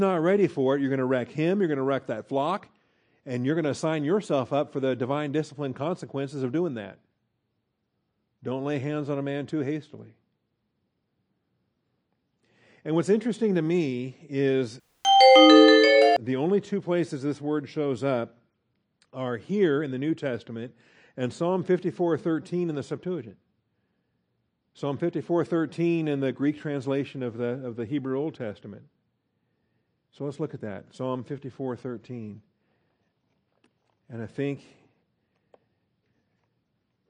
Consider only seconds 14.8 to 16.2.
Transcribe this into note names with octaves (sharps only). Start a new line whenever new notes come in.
G5
C5
D#4
A4
A4
C#5
F5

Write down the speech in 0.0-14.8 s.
not ready for it, you're going to wreck him, you're going to wreck that flock, and you're going to sign yourself up for the divine discipline consequences of doing that. Don't lay hands on a man too hastily. And what's interesting to me is